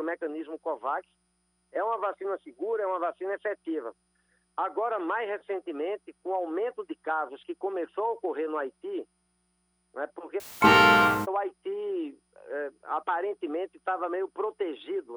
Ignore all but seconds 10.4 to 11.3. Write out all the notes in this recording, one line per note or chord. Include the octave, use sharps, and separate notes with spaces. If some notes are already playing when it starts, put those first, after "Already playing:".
B1 G#2 G4 A4 A#4 F5 C6 C#7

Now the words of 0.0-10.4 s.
mecanismo COVAX. É uma vacina segura, é uma vacina efetiva. Agora, mais recentemente, com o aumento de casos que começou a ocorrer no Haiti, né, porque